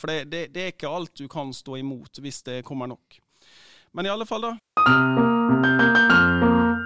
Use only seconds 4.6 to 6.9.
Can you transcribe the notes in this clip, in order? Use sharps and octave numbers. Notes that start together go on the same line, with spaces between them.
D#6
C3 F6
A#3
C3
G6
A#3 G6
G6
F2 F6
A#3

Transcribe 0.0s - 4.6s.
For det, det, det er ikke alt du kan stå imot hvis det kommer nok. Men i alle fall, da.